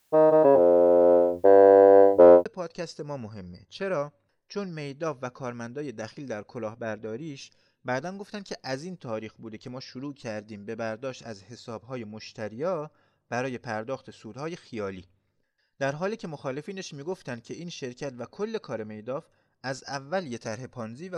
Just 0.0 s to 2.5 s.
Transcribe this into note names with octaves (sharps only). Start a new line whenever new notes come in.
D#3
D#3
C#3
F2
G2
F2